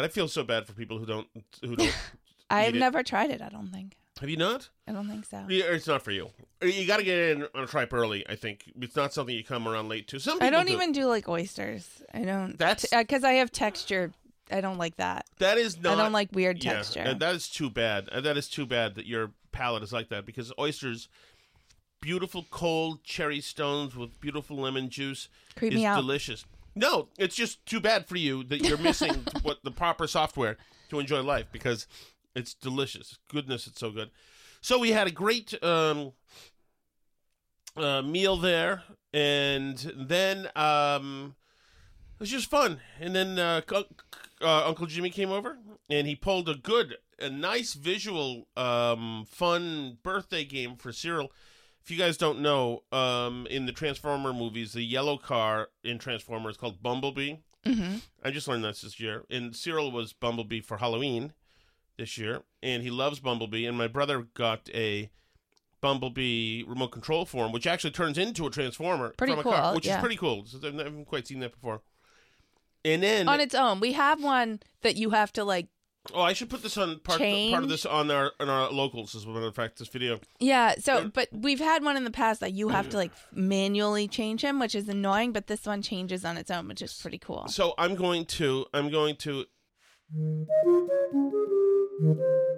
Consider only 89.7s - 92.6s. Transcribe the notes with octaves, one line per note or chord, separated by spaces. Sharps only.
D#3
D#5
F4
C#5
C#4
G#4
G4
D#3
C5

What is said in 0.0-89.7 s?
I feel so bad for people who don't who don't I've never tried it. I don't think. Have you not? I don't think so. Yeah, it's not for you. You got to get in on a tripe early. I think it's not something you come around late to. Some I don't do. even do like oysters. I don't. That's- because uh, I have texture. I don't like that. That is not. I don't like weird Yeah, texture. that is too bad. And that is too bad that your palate is like that because oysters, beautiful cold cherry stones with beautiful lemon juice, Creep is delicious. No, it's just too bad for you that you're missing what the proper software to enjoy life because it's delicious. Goodness, it's so good. So we had a great um, uh, meal there, and then um, it was just fun. And then uh, uh, Uncle Jimmy came over, and he pulled a good, a nice visual, um, fun birthday game for Cyril. If you guys don't know, um, in the Transformer movies, the yellow car in Transformers is called Bumblebee. Mm-hmm. I just learned this this year. And Cyril was Bumblebee for Halloween this year, and he loves Bumblebee. And my brother got a Bumblebee remote control for him, which actually turns into a Transformer Pretty from a car, which yeah. is pretty cool. So I've never quite seen that before. And then, On its own, we have one that you have to like. oh, I should put this on part, Change? part of this on our on our locals as a matter of fact. This video. Yeah. So, but we've had one in the past that you have to like manually change him, which is annoying. But this one changes on its own, which is pretty cool. So I'm going to I'm going to